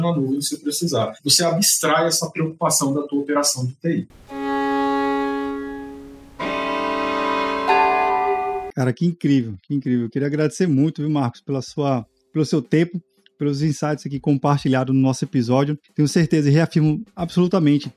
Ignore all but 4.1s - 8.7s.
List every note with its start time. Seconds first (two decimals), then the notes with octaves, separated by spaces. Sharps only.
4.33 C#4 G#4
6.39 G3 A3 C#4 D#4 B5 C6
7.68 G4 F#5 A5 G#6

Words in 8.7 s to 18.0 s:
Cara, que incrível, que incrível. Eu queria agradecer muito, viu, Marcos, pela sua, pelo seu tempo, pelos insights aqui compartilhados no nosso episódio. Tenho certeza e reafirmo absolutamente.